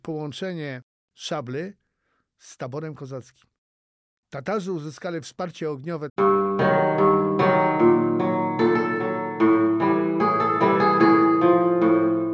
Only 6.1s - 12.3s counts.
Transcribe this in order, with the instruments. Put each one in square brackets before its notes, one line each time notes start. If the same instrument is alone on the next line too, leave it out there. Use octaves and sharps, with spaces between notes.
[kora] G2
D#3 F#3
G2
D#3 F#3
A#2
F#3
A#2 A4
A4
F#3
A2
E3 G3
A2 G#4
A4
E3 G3 A4
G#4
A2 G#4
F3
A2